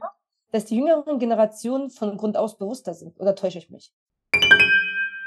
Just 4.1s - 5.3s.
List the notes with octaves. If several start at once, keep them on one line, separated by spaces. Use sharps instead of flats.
D7
F#7
G6
D#7